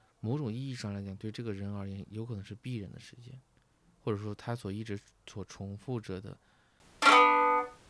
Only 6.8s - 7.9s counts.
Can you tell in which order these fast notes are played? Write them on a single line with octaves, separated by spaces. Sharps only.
D4 C#4 A3 B3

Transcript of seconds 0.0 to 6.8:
某种意义上来讲，对这个人而言，有可能是必然的事件。或者说，他所一直所重复着的